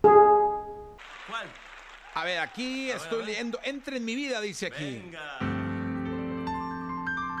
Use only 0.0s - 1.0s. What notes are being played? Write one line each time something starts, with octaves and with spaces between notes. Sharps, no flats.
G#4